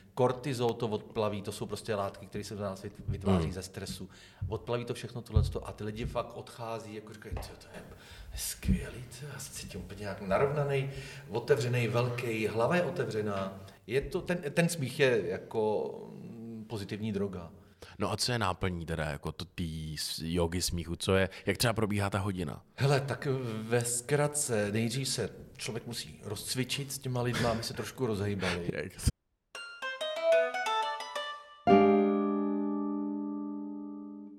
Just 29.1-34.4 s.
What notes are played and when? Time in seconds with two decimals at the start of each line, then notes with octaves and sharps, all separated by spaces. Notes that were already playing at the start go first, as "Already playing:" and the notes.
29.55 F6
29.82 C5
30.01 D#5
30.16 E4
30.32 B3
30.54 F#5
30.66 A4
30.82 D5
31.00 B5
31.16 D5
31.67 G#3 D4 G4 F5